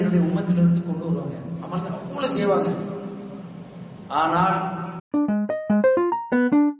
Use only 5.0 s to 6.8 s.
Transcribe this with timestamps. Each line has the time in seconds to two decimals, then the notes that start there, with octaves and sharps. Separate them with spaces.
5.14 D4
5.28 G#3
5.50 D#5
5.70 G#3
5.84 C5
5.97 F4
6.12 A#5
6.32 B3
6.52 D4